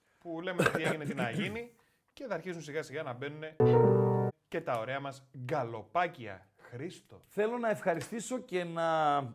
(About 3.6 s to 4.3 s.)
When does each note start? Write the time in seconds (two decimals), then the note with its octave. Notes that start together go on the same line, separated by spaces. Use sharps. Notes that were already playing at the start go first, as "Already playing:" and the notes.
Already playing: B2 A4
3.73 A#4
3.83 G3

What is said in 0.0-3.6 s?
που λέμε τι έγινε, τι να γίνει. Και θα αρχίσουν σιγά σιγά να μπαίνουν